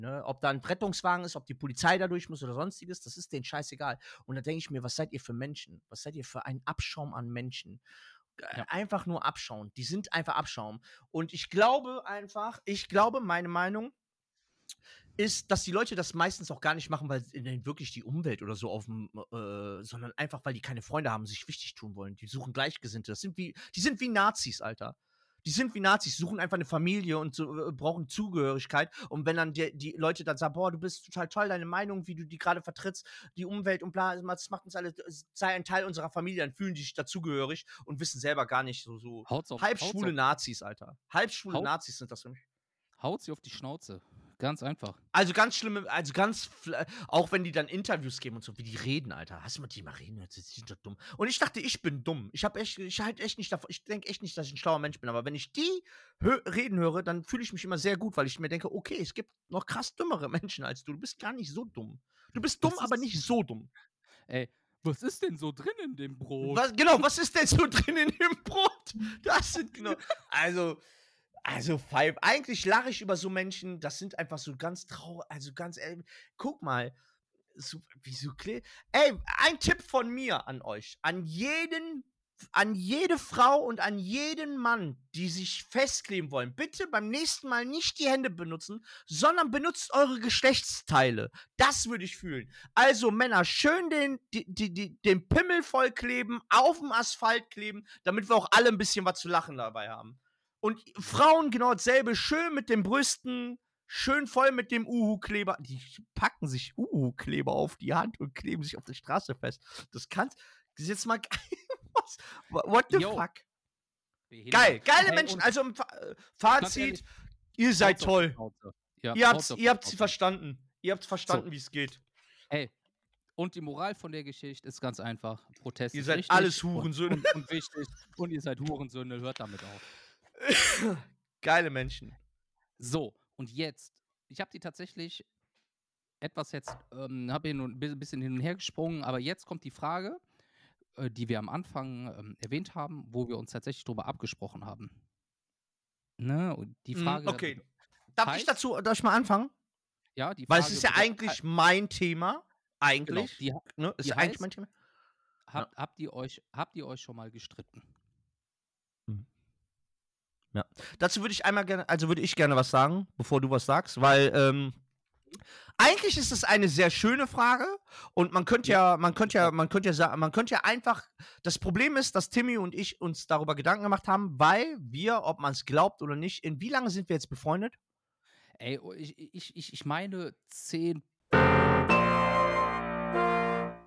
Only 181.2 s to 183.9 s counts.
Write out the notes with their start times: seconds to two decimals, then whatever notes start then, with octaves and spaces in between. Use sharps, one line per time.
181.33 F1 C#3 F#3 G4 C5 F#6
181.89 A#1 F2 C6 E7
183.14 A#3 F4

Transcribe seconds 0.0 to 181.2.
Ne? Ob da ein Rettungswagen ist, ob die Polizei da durch muss oder sonstiges, das ist denen scheißegal. Und da denke ich mir, was seid ihr für Menschen? Was seid ihr für ein Abschaum an Menschen? Ja. einfach nur abschauen. Die sind einfach Abschaum. Und ich glaube einfach, ich glaube, meine Meinung ist, dass die Leute das meistens auch gar nicht machen, weil ihnen wirklich die Umwelt oder so auf dem, äh, sondern einfach, weil die keine Freunde haben, sich wichtig tun wollen. Die suchen Gleichgesinnte. Das sind wie, die sind wie Nazis, Alter die sind wie Nazis, suchen einfach eine Familie und so, äh, brauchen Zugehörigkeit. Und wenn dann die, die, Leute dann sagen, boah, du bist total toll, deine Meinung, wie du die gerade vertrittst, die Umwelt und bla, das macht uns alle, sei ein Teil unserer Familie, dann fühlen die sich dazugehörig und wissen selber gar nicht so, so halbschwule Nazis, Alter. Halbschwule Nazis sind das für mich. Haut sie auf die Schnauze. Ganz einfach. Also ganz schlimme, also ganz, auch wenn die dann Interviews geben und so, wie die reden, Alter. Hast du mal die mal reden? Die sind doch dumm. Und ich dachte, ich bin dumm. Ich habe echt, ich halt echt nicht davon, ich denke echt nicht, dass ich ein schlauer Mensch bin. Aber wenn ich die hö reden höre, dann fühle ich mich immer sehr gut, weil ich mir denke, okay, es gibt noch krass dümmere Menschen als du. Du bist gar nicht so dumm. Du bist dumm, aber nicht so dumm. Ey, was ist denn so drin in dem Brot? Was, genau, was ist denn so drin in dem Brot? Das sind genau. Also, also, Five, eigentlich lache ich über so Menschen, das sind einfach so ganz traurig, also ganz ehrlich, guck mal, so, wie so Ey, ein Tipp von mir an euch, an jeden, an jede Frau und an jeden Mann, die sich festkleben wollen, bitte beim nächsten Mal nicht die Hände benutzen, sondern benutzt eure Geschlechtsteile. Das würde ich fühlen. Also Männer, schön den, die, die, die, den Pimmel vollkleben, auf dem Asphalt kleben, damit wir auch alle ein bisschen was zu lachen dabei haben. Und Frauen genau dasselbe, schön mit den Brüsten, schön voll mit dem Uhu-Kleber. Die packen sich Uhu-Kleber auf die Hand und kleben sich auf der Straße fest. Das kannst das ist jetzt mal was, What the Yo. fuck? Behindert. Geil, geile hey, Menschen. Also im äh, Fazit, ihr seid toll. Ja, ihr habt ihr habt verstanden. Ihr habt verstanden, so. wie es geht. Hey, Und die Moral von der Geschichte ist ganz einfach. Protest Ihr seid richtig alles Hurensöhne. Und, und wichtig. Und ihr seid Hurensöhne, hört damit auf. Geile Menschen. So, und jetzt, ich habe die tatsächlich etwas jetzt, ähm, habe hier ein bi- bisschen hin und her gesprungen, aber jetzt kommt die Frage, äh, die wir am Anfang ähm, erwähnt haben, wo wir uns tatsächlich drüber abgesprochen haben. Ne? Und die Mhm, Frage. okay. Darf ich heißt- dazu, darf ich mal anfangen? Ja, die Weil Frage es ist ja eigentlich mein Thema. Genau, Eigentlich. die, ne? Ist die ja eigentlich heißt- mein Thema. habt, habt, ihr euch, habt ihr euch schon mal gestritten? Dazu würde ich einmal gerne, also würde ich gerne was sagen, bevor du was sagst, weil ähm, eigentlich ist es eine sehr schöne Frage und man könnte ja, man könnte ja, man könnte ja sagen, man könnte ja einfach. Das Problem ist, dass Timmy und ich uns darüber Gedanken gemacht haben, weil wir, ob man es glaubt oder nicht, in wie lange sind wir jetzt befreundet? Ey, oh, ich, ich, ich, ich meine 10